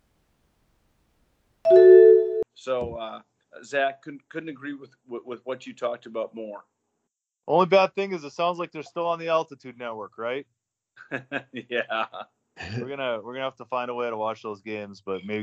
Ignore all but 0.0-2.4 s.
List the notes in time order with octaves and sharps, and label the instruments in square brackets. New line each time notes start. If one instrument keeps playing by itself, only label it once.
[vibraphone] E5
F#4
A4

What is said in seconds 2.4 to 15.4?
So, uh, Zach couldn't, couldn't agree with, with, with what you talked about more. Only bad thing is it sounds like they're still on the altitude network, right? yeah. We're gonna we're gonna have to find a way to watch those games, but maybe